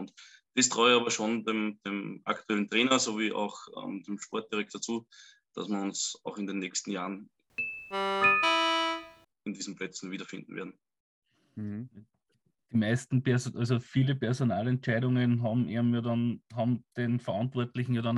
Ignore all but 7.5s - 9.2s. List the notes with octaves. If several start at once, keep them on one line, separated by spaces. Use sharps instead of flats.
E7
G3
D#6 A6 D#7
E4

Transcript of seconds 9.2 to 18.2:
in diesen Plätzen wiederfinden werden. Mhm. Die meisten, Person also viele Personalentscheidungen haben eben ja dann, haben den Verantwortlichen ja dann